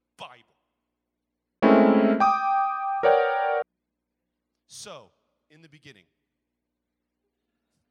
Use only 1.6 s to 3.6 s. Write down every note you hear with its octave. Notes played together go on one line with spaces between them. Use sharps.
G#3 A3 C4 C#4 E4 A#4
G5 D6 D#6
A#4 B4 C#5 D5 F#5 G5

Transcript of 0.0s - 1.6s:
Bible.